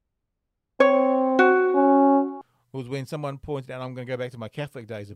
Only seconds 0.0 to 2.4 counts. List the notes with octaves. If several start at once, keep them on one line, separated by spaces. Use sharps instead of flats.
C4 C#5
F#4
C#4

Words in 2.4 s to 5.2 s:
Was when someone pointed out, I'm going to go back to my Catholic days a